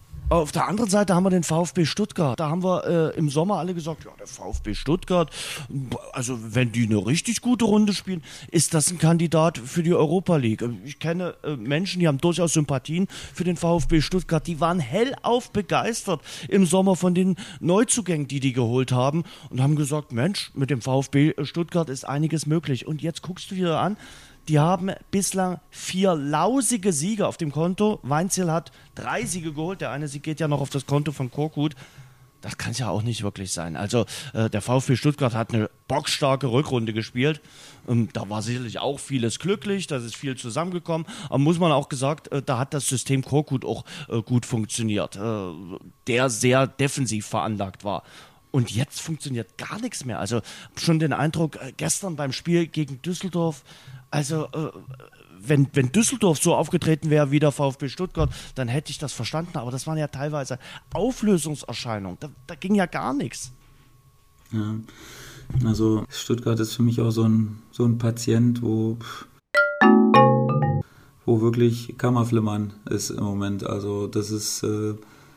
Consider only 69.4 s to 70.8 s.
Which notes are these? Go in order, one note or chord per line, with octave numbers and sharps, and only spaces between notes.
D5 F6
A3 B3 C#4 E4 F#4
C3 C5 G#5
D3
G2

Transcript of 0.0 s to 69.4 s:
Auf der anderen Seite haben wir den VfB Stuttgart. Da haben wir äh, im Sommer alle gesagt, ja, der VfB Stuttgart, also wenn die eine richtig gute Runde spielen, ist das ein Kandidat für die Europa League. Ich kenne äh, Menschen, die haben durchaus Sympathien für den VfB Stuttgart. Die waren hellauf begeistert im Sommer von den Neuzugängen, die die geholt haben und haben gesagt, Mensch, mit dem VfB Stuttgart ist einiges möglich. Und jetzt guckst du wieder an, die haben bislang vier lausige Siege auf dem Konto. Weinziel hat drei Siege geholt. Der eine Sieg geht ja noch auf das Konto von Korkut. Das kann es ja auch nicht wirklich sein. Also äh, der VfB Stuttgart hat eine bockstarke Rückrunde gespielt. Ähm, da war sicherlich auch vieles glücklich, da ist viel zusammengekommen. Aber muss man auch gesagt, äh, da hat das System Korkut auch äh, gut funktioniert, äh, der sehr defensiv veranlagt war. Und jetzt funktioniert gar nichts mehr. Also schon den Eindruck, äh, gestern beim Spiel gegen Düsseldorf also, äh, wenn, wenn Düsseldorf so aufgetreten wäre wie der VfB Stuttgart, dann hätte ich das verstanden. Aber das waren ja teilweise Auflösungserscheinungen. Da, da ging ja gar nichts. Ja, also Stuttgart ist für mich auch so ein, so ein Patient, wo,